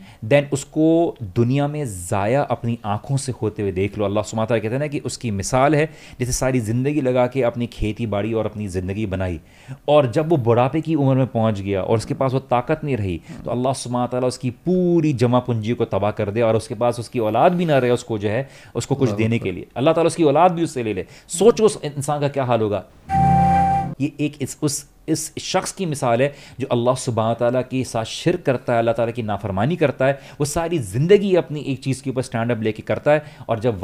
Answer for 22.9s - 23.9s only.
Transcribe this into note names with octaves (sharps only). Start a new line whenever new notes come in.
E2 C#3 F3 G5